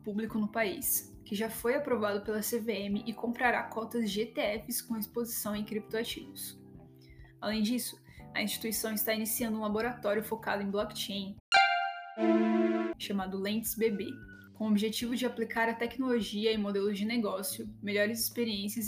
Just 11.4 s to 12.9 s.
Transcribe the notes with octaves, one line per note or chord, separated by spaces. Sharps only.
F5 G5 F6
A3 E4 F4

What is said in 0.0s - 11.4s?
público no país, que já foi aprovado pela CVM e comprará cotas de ETFs com exposição em criptoativos. Além disso, a instituição está iniciando um laboratório focado em blockchain